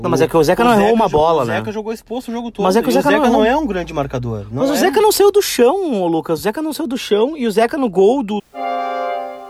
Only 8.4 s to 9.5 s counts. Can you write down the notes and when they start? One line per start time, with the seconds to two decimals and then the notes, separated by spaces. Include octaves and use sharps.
8.55 C4 G4 G#4 C5 D5 F5